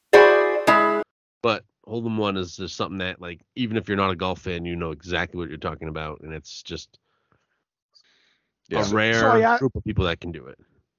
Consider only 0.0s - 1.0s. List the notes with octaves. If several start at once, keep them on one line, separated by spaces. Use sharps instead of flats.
E4 F#4 G#4 C5 D5
G#3 E4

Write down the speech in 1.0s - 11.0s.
But hole in one is just something that like even if you're not a golf fan, you know exactly what you're talking about, and it's just Yeah. a rare So, yeah. group of people that can do it.